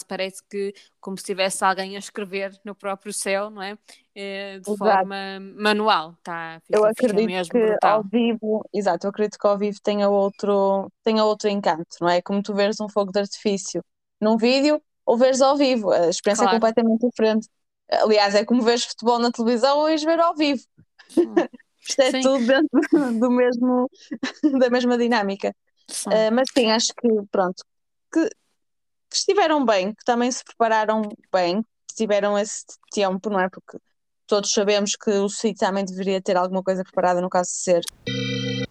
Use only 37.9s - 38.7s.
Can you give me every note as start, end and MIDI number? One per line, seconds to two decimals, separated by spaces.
38.07 38.64 47
38.07 38.64 55
38.07 38.64 60
38.07 38.64 70
38.07 38.64 71